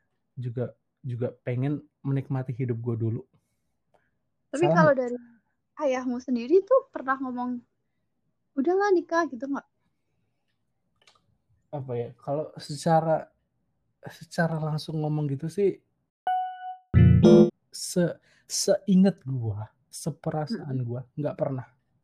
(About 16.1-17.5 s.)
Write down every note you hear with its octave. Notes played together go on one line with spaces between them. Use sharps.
F#5
F2 A#2 C#3 F3
E3 G#3 A3 F4 B4 D5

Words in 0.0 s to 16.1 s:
juga juga pengen menikmati hidup gue dulu? Tapi kalau dari ayahmu sendiri tuh pernah ngomong udahlah nikah gitu nggak? Apa ya kalau secara secara langsung ngomong gitu sih